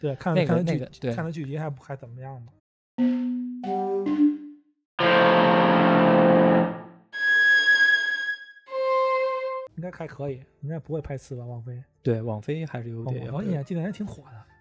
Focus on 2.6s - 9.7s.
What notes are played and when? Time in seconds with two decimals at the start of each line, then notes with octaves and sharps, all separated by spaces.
2.98 B3
3.64 G3 F#5
4.06 D4
5.00 A2 F3
7.17 G#6
8.71 C5